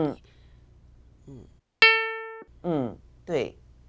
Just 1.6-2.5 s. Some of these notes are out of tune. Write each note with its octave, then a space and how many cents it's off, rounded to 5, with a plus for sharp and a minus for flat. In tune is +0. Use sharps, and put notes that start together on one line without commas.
A4 +25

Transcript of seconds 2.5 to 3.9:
嗯，对，